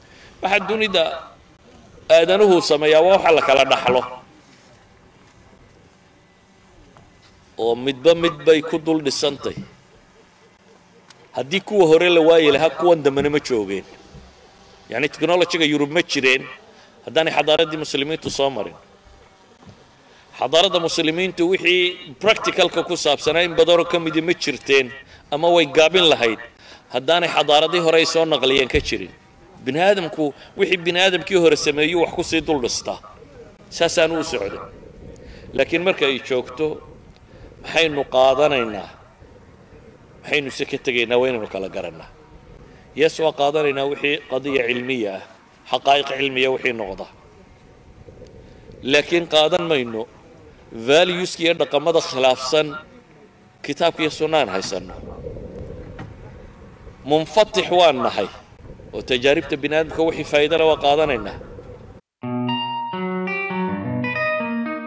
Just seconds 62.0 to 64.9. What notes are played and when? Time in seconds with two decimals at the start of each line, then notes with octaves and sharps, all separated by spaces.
62.23 B2
62.49 A#5
62.93 F#3
63.27 G4
63.50 F#3
63.68 G2
63.85 B2
64.04 B4
64.15 D#5
64.40 A#3
64.66 D#4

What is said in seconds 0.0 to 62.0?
waxa dunida aadanuhu sameeyaa waa waxa la kala dhaxlo. Oo midba mid bay ku dul dhisantay. Haddii kuwa hore la waayi lahaa kuwan dambena ma joogeen yacni technologyga yurub ma jireen. Haddaanay xadaaraddii muslimiintu soo marin. Xadaaradda muslimiintu wixii practicalka ku saabsanaa in badanoo ka midi ma jirteen ama way gaabin lahayd. Haddaanay xadaaradii hore ay soo naqliyeen ka jirin. Bini aadamku wixii bini aadamkii hore sameeyuu wax ku sii dul dhistaa saasaanu u socday laakiin marka ay joogto maxaynu qaadanaynaa? Maxaynu se ka tegaynaa? Waa inaynu kala garannaa yes waa qaadanaynaa wixii qadiya cilmiya ah. Xaqaa'iq cilmiya wixii noqda. Laakiin qaadan mayno valueska iyo dhaqamada khilaafsan kitaabka iyo sunnaan haysanno. Munfatix waan nahay oo tajaaribta bini aadamka wixii faa'iidana waa qaadanaynaa